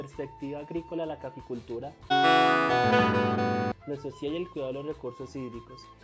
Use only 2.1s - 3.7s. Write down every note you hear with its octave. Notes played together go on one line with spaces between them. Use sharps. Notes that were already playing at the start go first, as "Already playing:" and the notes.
Already playing: C#3 F#4
E3
B3
B2 B3
A2
B3
G2
B3
B3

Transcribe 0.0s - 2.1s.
perspectiva agrícola, la caficultura,